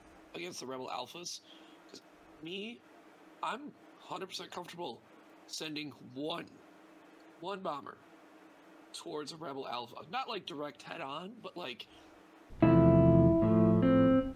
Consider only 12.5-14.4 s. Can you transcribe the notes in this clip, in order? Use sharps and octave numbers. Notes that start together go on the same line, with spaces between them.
E2 C3 F3 A3 E4
A2 F3 A3
C4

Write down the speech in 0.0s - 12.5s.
against the Rebel Alphas. 'Cause me, I'm 100% comfortable sending one, one bomber towards a Rebel Alpha. Not like direct head on, but like